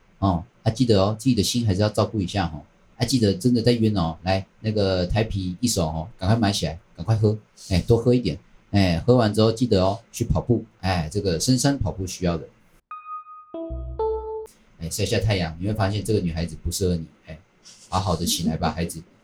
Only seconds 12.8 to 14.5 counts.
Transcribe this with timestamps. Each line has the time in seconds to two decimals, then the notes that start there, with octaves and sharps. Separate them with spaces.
12.91 D#6
13.54 E4
13.70 B1
13.99 A4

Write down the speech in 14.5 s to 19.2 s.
哎，晒下太阳，你会发现这个女孩子不适合你，哎。好好的起来吧，孩子，